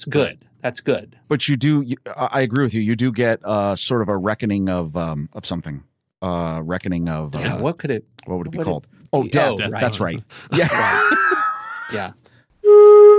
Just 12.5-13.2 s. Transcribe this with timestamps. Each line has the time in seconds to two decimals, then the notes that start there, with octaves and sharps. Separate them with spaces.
12.65 G#4